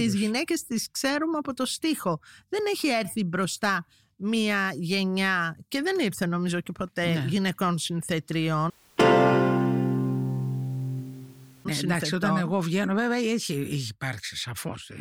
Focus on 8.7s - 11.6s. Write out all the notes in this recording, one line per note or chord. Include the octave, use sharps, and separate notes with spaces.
C3 G3 C4 F4 A4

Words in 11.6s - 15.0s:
Ναι, εντάξει, συνθετών. όταν εγώ βγαίνω, βέβαια έχει, έχει υπάρξει σαφώς.